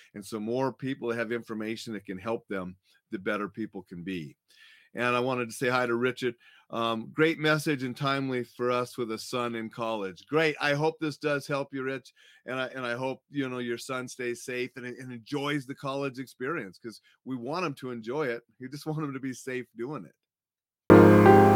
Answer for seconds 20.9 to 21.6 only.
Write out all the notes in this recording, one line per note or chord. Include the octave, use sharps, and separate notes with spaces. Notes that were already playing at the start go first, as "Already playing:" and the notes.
Already playing: G#1 G#2 F3 A#4
G4